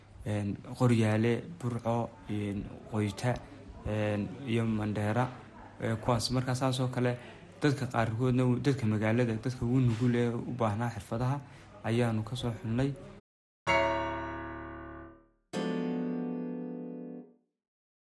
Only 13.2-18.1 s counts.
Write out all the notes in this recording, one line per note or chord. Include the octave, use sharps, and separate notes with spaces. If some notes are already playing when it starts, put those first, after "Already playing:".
D1 C#5 E5 A#5 C7 C#7
F3 F#3 G#3 B3 D4 A4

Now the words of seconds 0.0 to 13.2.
qoryaale burco qoyta iyo mandheera kuwaas markaa saas oo kale dadka qaarkoodna dadka magaalada dadka ugu nugul ee u baahnaa xirfadaha ayaanu ka soo xulnay